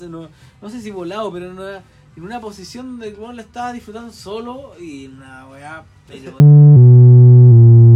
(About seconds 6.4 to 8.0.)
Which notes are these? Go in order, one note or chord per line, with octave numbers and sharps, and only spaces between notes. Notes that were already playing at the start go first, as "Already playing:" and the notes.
Already playing: D3
B2
A#2